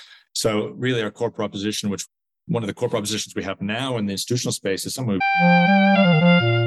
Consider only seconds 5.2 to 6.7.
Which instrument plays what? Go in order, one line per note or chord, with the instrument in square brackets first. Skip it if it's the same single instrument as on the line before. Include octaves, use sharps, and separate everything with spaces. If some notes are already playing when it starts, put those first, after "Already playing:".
Already playing: [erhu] G5
[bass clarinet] F3
G3
[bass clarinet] G3 [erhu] F5
[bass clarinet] F3
D#3
[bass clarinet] F3 [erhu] F5
[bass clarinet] A#2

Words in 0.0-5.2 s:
So really our core proposition, which one of the core propositions we have now in the institutional space is something we